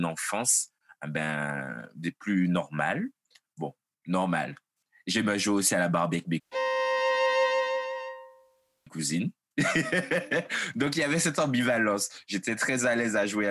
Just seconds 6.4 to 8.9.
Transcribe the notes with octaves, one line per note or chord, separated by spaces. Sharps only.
C5 A#5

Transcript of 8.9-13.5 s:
cousines. Donc il y avait cette ambivalence. J'étais très à l'aise à jouer à